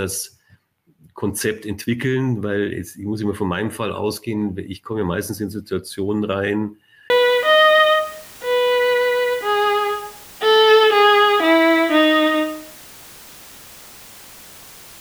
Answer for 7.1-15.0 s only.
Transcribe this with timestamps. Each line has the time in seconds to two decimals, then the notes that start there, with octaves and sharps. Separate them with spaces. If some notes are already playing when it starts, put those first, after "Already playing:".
Already playing: B4
7.44 D#5
8.43 B4
9.43 G#4
10.43 A4
10.92 G#4
11.43 E4
11.92 D#4